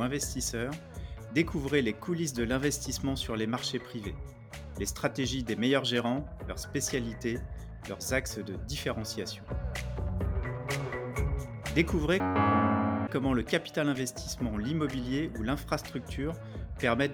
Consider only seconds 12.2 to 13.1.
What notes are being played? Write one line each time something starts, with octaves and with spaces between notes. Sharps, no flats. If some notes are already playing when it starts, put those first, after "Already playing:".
Already playing: F#2
G#2
A2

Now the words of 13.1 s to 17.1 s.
comment le capital investissement, l'immobilier ou l'infrastructure permettent